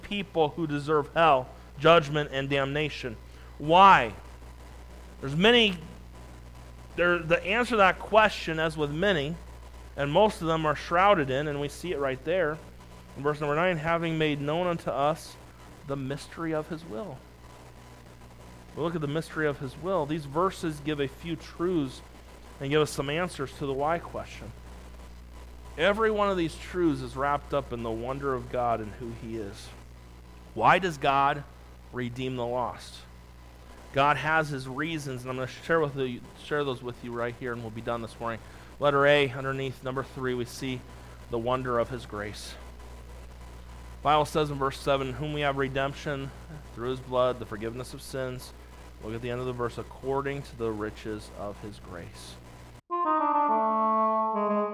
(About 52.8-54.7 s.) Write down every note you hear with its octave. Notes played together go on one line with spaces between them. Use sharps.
F4
D#4
D4
D4
A3
G#3
G#3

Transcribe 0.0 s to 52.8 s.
people who deserve hell, judgment, and damnation? Why? There's many there the answer to that question, as with many, and most of them are shrouded in, and we see it right there. In verse number 9, having made known unto us the mystery of his will. We look at the mystery of his will. These verses give a few truths and give us some answers to the why question. Every one of these truths is wrapped up in the wonder of God and who He is. Why does God redeem the lost? God has His reasons, and I'm going to share with you, share those with you right here, and we'll be done this morning. Letter A, underneath number three, we see the wonder of His grace. Bible says in verse 7, whom we have redemption through his blood, the forgiveness of sins. Look at the end of the verse, according to the riches of his grace.